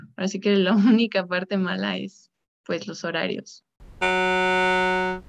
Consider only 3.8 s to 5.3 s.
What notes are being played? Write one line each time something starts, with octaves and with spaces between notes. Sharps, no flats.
F#3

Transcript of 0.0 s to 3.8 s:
Ahora sí que la única parte mala es pues los horarios,